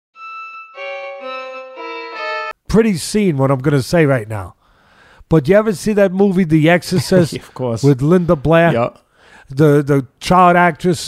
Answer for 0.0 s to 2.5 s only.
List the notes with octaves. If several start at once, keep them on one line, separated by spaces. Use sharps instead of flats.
E6
G4 C#5
C4 E6
E4 A#4
A4 D#5